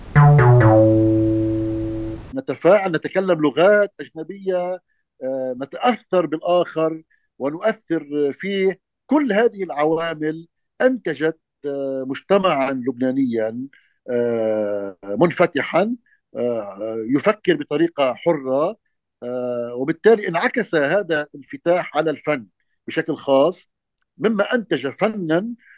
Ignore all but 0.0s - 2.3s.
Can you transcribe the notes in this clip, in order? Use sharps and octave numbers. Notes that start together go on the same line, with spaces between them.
D3
B2
A2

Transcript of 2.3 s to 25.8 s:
نتفاعل نتكلم لغات أجنبية آه، نتأثر بالآخر ونؤثر فيه. كل هذه العوامل أنتجت آه، مجتمعا لبنانيا آه، منفتحا آه، يفكر بطريقة حرة آه، وبالتالي انعكس هذا الانفتاح على الفن بشكل خاص مما أنتج فنا